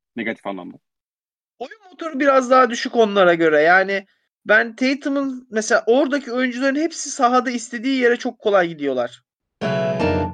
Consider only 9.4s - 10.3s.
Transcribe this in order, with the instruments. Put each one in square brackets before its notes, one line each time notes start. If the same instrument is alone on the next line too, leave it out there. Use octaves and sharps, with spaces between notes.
[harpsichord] B1 C#3 E3 [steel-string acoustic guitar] A3 B4 E5
[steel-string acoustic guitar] F2 D4 A5 [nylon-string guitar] A#3 D#4 A#4